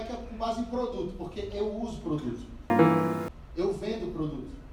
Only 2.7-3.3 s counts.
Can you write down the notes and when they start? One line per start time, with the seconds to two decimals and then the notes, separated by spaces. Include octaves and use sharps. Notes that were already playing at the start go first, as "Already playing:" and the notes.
Already playing: G2 A#3 F4
2.79 E3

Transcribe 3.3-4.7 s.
eu vendo produto,